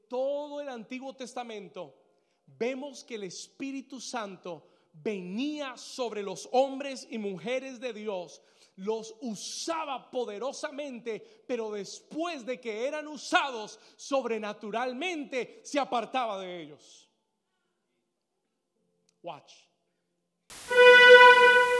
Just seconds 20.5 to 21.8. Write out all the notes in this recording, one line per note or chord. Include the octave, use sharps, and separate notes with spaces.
B4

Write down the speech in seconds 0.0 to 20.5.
todo el Antiguo Testamento, vemos que el Espíritu Santo venía sobre los hombres y mujeres de Dios los usaba poderosamente, pero después de que eran usados sobrenaturalmente, se apartaba de ellos. Watch.